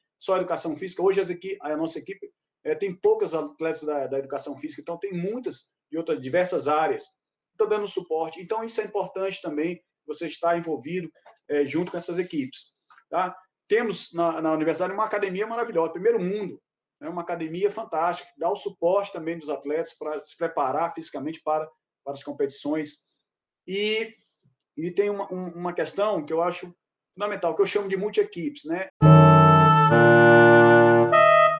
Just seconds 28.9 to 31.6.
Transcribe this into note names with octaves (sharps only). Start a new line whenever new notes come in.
F#2 D#3 A4 C#5
A#2 D4
D#5 E5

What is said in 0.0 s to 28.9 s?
só educação física. Hoje a nossa equipe é, tem poucas atletas da, da, educação física, então tem muitas de outras diversas áreas. Estou dando suporte. Então, isso é importante também, você estar envolvido é, junto com essas equipes. Tá? Temos na, na universidade uma academia maravilhosa, primeiro mundo, né, uma academia fantástica, que dá o suporte também dos atletas para se preparar fisicamente para, para as competições. E, e tem uma, uma questão que eu acho fundamental, que eu chamo de multi-equipes, né?